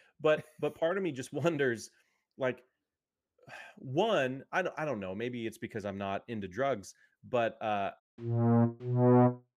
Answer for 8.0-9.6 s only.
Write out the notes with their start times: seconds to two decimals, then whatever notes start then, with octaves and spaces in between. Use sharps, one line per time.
8.20 A#2
8.82 B2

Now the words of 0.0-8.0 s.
but but part of me just wonders like one i don't i don't know maybe it's because i'm not into drugs but uh